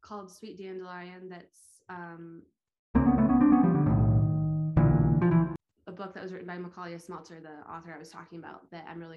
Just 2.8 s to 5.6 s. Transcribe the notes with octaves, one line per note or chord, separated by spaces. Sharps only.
C#2 C#3 A#3 C4
B3 C#4
A3 B3
B3 C#4
C4 D4
B3 C#4
F3 G3
D3
B1 A2 D#3
B1 A#2 D3 E3
F3
E3